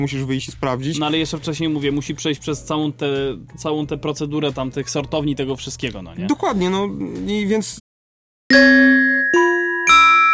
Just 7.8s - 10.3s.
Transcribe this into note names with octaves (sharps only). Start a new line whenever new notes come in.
C4 C#5 G#6 A#6
F4 B5
E6 D7